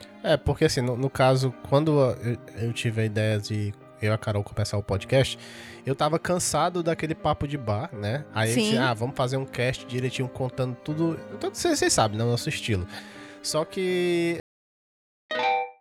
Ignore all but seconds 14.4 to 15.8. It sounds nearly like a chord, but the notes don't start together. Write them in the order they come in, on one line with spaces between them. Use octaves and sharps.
D#5 B4 A5 G5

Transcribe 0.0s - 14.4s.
É, porque assim, no, no caso, quando eu, eu, tive a ideia de eu e a Carol começar o podcast, eu tava cansado daquele papo de bar, né? Aí Sim. a gente, ah, vamos fazer um cast direitinho contando tudo. Vocês, vocês sabem, né? O nosso estilo. Só que.